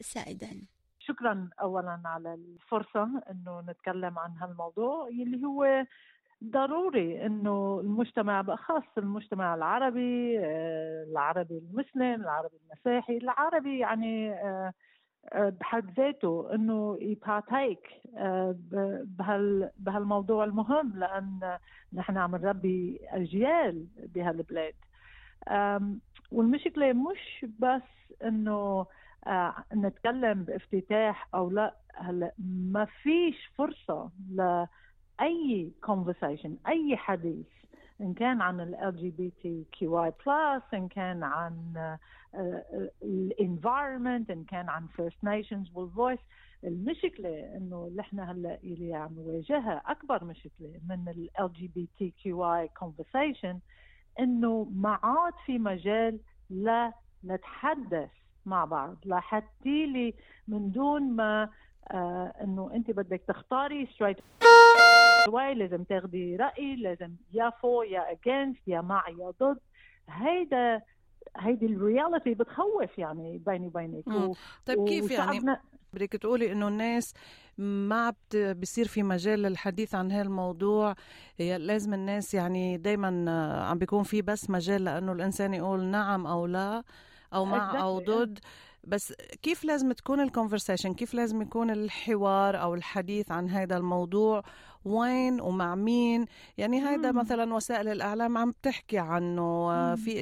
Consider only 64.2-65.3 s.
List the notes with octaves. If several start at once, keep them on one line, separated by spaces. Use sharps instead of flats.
A#4
F5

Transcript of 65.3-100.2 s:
away لازم تاخدي رأي لازم يا for يا against يا مع يا ضد. هيدا هيدي ال reality بتخوف يعني بيني وبينك. طيب كيف يعني؟ بدك تقولي إنه الناس ما بصير في مجال للحديث عن هالموضوع. لازم الناس يعني دايما عم بيكون في بس مجال لأنه الإنسان يقول نعم أو لا. أو مع أو ضد. بس كيف لازم تكون ال conversation كيف لازم يكون الحوار أو الحديث عن هذا الموضوع؟ وين ومع مين؟ يعني هذا مثلا وسائل الإعلام عم تحكي عنه. مم. في